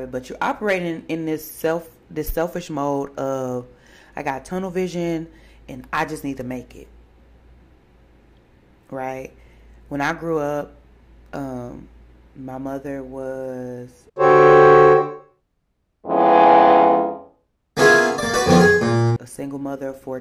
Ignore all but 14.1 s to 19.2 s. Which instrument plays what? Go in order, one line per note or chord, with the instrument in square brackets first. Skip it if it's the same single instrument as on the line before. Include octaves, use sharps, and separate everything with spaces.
[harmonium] D3 F#4 G4 A4 C5 C#5
[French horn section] F2 E3 G#3 B3 C#4
[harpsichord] A#3 B3 C#4 E4 F4 G#4
A#3 D5
F#4 B4 D5
F2 D#3 B3 F4
G#4
A#2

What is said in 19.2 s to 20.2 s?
a single mother of four